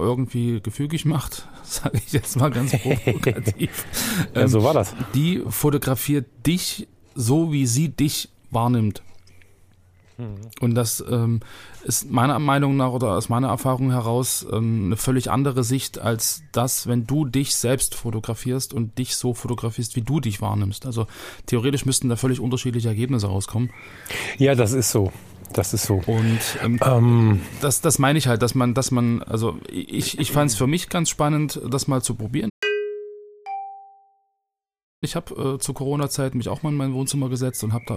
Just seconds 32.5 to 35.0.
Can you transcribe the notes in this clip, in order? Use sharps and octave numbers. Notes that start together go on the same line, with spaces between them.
G#4 G6 B6 D#7
G5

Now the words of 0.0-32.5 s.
irgendwie gefügig macht, sage ich jetzt mal ganz provokativ. ja, so war das. Ähm, die fotografiert dich so, wie sie dich wahrnimmt. Mhm. Und das ähm, ist meiner Meinung nach oder aus meiner Erfahrung heraus ähm, eine völlig andere Sicht als das, wenn du dich selbst fotografierst und dich so fotografierst, wie du dich wahrnimmst. Also theoretisch müssten da völlig unterschiedliche Ergebnisse rauskommen. Ja, das ist so. Das ist so. Und ähm, ähm, das, das meine ich halt, dass man, dass man, also ich, ich fand es für mich ganz spannend, das mal zu probieren.